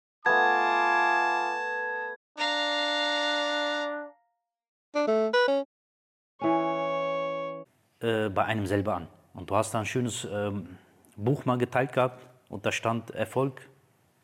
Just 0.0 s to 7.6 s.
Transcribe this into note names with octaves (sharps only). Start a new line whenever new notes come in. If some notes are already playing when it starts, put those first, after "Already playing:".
A3 B3 F4 G#5 A5 D6 G#6
D4 F5 A#5
D4
A3
B4
C#4
E3 C#4 C#5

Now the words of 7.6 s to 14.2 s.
äh, bei einem selber an. Und du hast da ein schönes ähm, Buch mal geteilt gehabt und da stand Erfolg